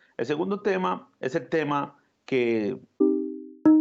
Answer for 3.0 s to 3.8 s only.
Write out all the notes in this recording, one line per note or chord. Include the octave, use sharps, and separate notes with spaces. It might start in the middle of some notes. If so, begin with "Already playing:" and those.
Already playing: C4 D#4 G4
D#4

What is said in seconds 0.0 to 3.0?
El segundo tema es el tema que,